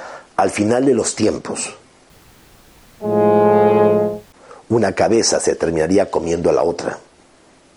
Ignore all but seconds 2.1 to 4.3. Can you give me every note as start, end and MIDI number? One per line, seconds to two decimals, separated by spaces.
3.03 4.16 45
3.03 4.16 53
3.03 4.16 56